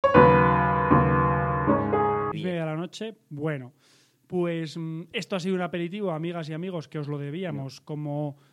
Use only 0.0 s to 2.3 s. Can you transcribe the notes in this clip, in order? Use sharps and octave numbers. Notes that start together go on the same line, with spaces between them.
C#5
D#2 C#3 F#3 B4
D#2 C#3 F#3
G#2 G#3 C#4
G#4